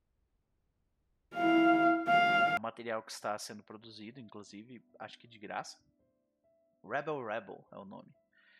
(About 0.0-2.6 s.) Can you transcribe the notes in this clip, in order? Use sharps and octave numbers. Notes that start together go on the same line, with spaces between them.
E4 F5
F5